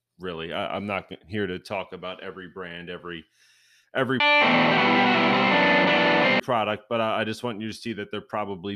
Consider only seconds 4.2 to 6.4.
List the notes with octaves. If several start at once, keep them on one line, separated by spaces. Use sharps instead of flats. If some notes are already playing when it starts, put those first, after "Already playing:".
Already playing: D4
E2 B2 A3 C4
G4
B2 G3 B3 F#4
E4
G4
F#4
B2 G3 B3 E4
C4
F#2 E3 B3 D4
F#2 E3 B3 D4
B2 G3 C4 C5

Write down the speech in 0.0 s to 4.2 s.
Really, I, am not here to talk about every brand, every every